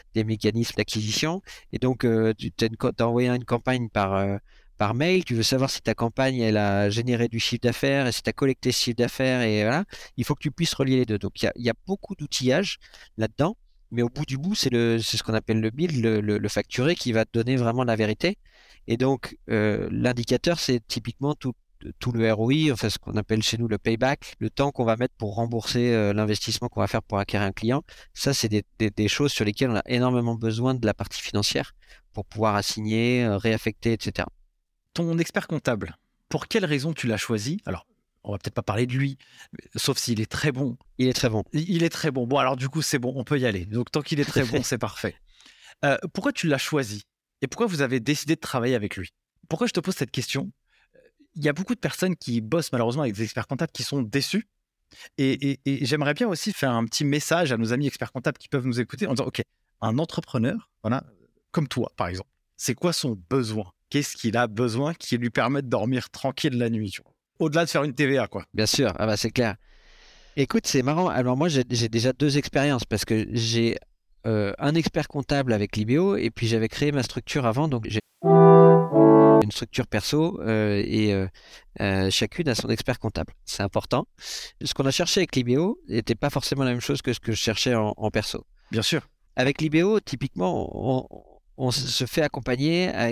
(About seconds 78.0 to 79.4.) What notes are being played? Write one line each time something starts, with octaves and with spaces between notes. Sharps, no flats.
E3 B3 E4 G4
D3 A3 C#4 E4 G4